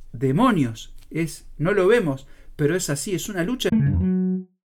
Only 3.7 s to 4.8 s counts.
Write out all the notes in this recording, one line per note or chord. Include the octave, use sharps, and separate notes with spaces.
A3
C#3
G2
E2
F#3